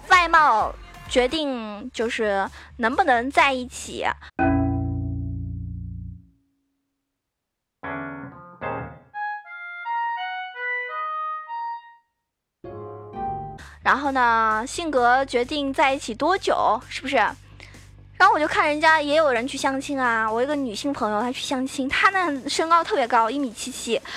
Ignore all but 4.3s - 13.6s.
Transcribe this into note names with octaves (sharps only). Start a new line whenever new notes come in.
A#1 F2 C#4 E4
E2 D3 C#4 D4
F3
D#2 A#2 G#3 C#4 C5 A5
G#5
F5
A#5
F#5
B4
D#5
A#5
G#2 F4 F#4 C#5 F5
G#1 D2 G#3 A#3 F#4 G4 G5